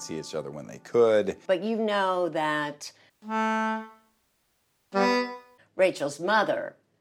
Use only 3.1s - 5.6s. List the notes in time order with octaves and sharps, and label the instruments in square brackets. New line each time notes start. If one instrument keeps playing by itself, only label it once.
[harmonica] A3
G3 B3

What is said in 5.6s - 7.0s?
Rachael's mother